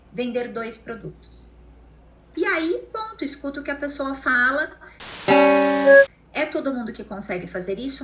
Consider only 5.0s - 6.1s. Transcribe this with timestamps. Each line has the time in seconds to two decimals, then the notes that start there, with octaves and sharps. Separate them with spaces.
5.28 G3 C#4
5.85 C#5